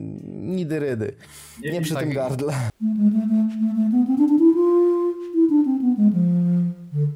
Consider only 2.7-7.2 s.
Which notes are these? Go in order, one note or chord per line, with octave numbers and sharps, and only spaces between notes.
A3
G#3
A3
A3
A3
A3
B3
C4
D4
D4
E4
F4
E4
D4
C4
B3
G#3
F3
D3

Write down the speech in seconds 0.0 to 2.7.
nidy rydy. Nie Nie przy tak. tym gardle.